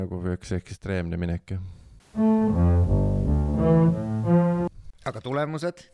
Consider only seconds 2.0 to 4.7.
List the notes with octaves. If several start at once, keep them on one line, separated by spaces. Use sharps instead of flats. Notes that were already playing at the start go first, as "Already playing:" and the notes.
A3
F2
G1
D2
E3
A2
F3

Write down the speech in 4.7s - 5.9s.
aga tulemused?